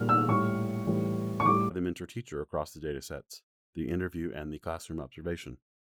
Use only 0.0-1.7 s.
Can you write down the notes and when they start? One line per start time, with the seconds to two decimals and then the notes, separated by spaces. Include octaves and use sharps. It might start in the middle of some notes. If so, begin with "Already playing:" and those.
Already playing: A#2 G3 F6
0.09 E6
0.28 A2 G3 C#6
0.87 A2 E3 G3
1.40 C#6
1.45 A2 G3 D6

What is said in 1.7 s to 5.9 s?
the mentor teacher across the datasets, the interview, and the classroom observation?